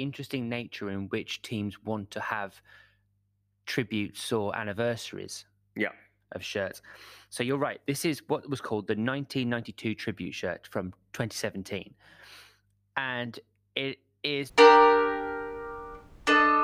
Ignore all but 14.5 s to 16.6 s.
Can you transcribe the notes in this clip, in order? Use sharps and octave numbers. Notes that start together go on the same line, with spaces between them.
D4 G4 A#4
D4 A4 D#5